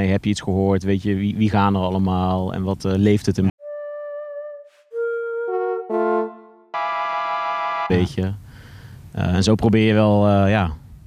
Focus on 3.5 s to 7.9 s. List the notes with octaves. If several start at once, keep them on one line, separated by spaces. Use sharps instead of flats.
D5
A#4
F#4
A3 F4
E5 F5 G#5 B5 D6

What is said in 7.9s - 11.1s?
beetje? Uh, en zo probeer je wel uh, ja,